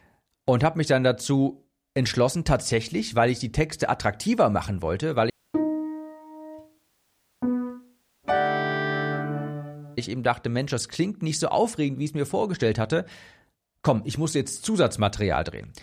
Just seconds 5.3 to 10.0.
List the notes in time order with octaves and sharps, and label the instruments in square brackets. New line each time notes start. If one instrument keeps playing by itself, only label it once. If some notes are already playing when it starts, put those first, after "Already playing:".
[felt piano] D#4
[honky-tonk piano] B3
[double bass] D3 [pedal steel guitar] A3 D#4 E4 [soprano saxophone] G4 [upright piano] D5 F#5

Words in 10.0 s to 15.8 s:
ich eben dachte, Mensch, das klingt nicht so aufregend, wie ich es mir vorgestellt hatte. Komm, ich muss jetzt Zusatzmaterial drehen.